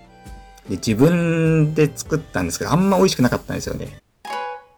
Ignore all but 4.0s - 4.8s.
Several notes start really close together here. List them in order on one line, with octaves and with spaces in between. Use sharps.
G#5 C6 C#5 B4